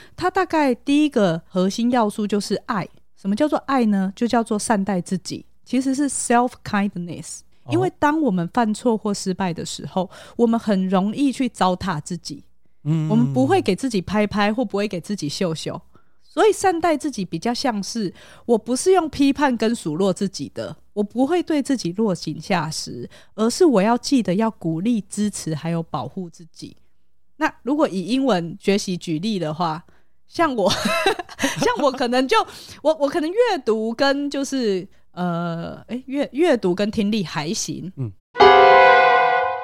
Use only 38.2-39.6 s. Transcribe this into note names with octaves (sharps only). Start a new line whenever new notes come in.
G4 G#4 B4 C5 F5 F#5 B5